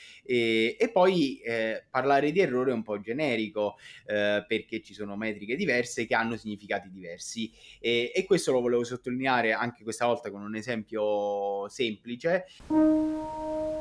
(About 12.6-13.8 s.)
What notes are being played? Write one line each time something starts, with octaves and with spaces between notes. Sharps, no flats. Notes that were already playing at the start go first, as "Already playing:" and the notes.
D#4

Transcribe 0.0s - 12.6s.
e, e poi eh, parlare di errore è un po' generico eh, perché ci sono metriche diverse che hanno significati diversi e, e, questo lo volevo sottolineare anche questa volta con un esempio semplice